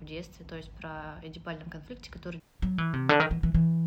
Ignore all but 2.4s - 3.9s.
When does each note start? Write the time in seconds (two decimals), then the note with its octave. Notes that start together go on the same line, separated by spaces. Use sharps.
2.62 F#3
2.78 E3
2.93 C3
3.09 D3
3.20 D#3
3.31 E3
3.43 E3
3.54 E3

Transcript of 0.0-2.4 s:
детстве, то есть про эдипальном конфликте, который